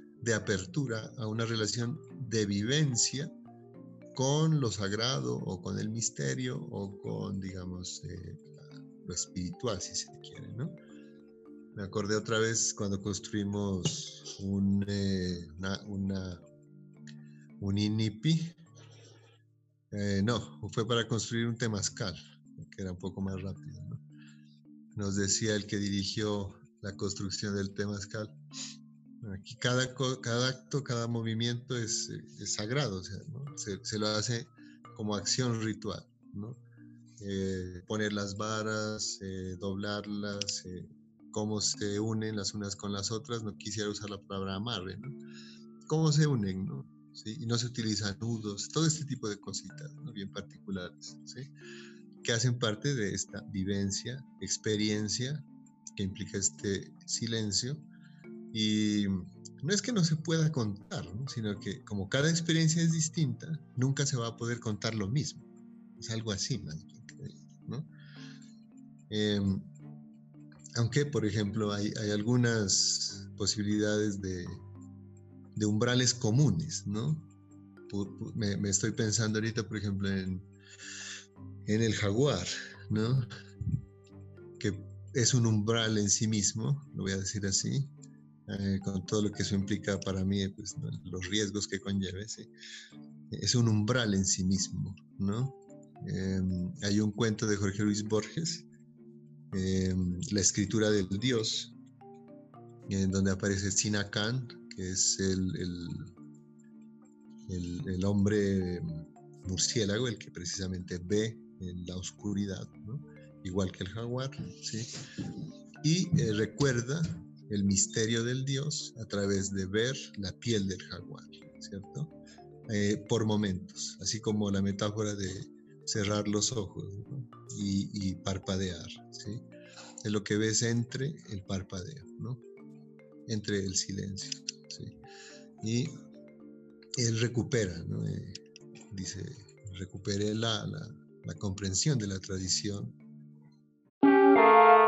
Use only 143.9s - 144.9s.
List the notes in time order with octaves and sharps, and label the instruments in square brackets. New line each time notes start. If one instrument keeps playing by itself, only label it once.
[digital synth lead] C#4 [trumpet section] G4
[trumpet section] A3 G#4 A#4 [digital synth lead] F5